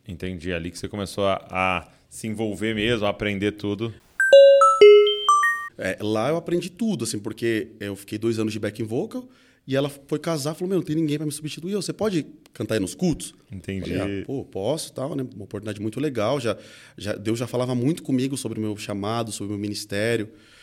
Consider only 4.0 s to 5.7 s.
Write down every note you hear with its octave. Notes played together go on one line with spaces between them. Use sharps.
G6
C#5
E6
G#4
G7
D6
A#6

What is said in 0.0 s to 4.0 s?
Entendi. Ali que você começou a, a se envolver mesmo, aprender tudo.